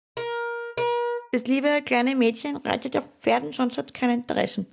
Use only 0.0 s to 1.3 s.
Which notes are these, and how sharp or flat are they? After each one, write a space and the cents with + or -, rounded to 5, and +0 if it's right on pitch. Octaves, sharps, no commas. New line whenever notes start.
A#4 +20
A#4 +45